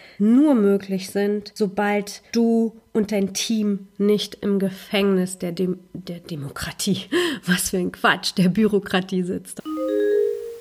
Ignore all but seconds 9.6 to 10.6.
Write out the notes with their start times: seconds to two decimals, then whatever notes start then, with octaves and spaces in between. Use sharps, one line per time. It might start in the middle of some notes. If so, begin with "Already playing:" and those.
9.65 D#4
9.77 C5
9.88 G#4
10.00 G#4
10.11 A#4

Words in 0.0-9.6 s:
nur möglich sind, sobald du und dein Team nicht im Gefängnis der, Dem der Demokratie, was für ein Quatsch, der Bürokratie sitzt.